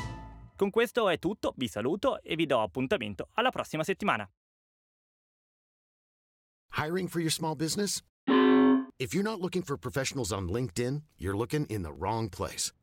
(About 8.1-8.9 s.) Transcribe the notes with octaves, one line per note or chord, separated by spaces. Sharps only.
C4 G#4 C6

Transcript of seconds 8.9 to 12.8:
If you're not looking for professionals on LinkedIn, you're looking in the wrong place.